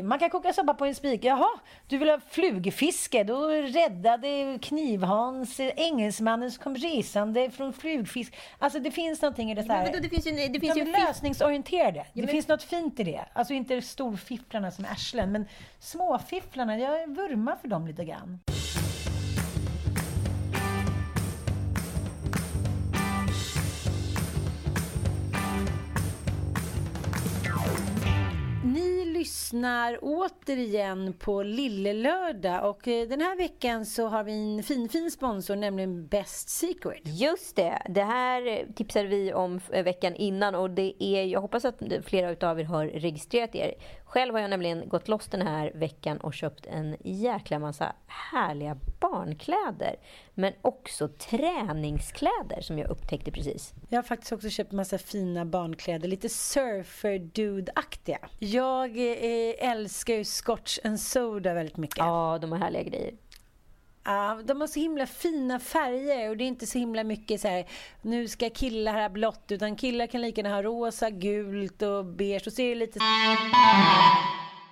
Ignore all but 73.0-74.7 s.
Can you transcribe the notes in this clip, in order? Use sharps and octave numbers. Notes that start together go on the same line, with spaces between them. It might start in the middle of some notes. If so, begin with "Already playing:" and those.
Already playing: A3
B3
A3
G3
E3
F#3
E3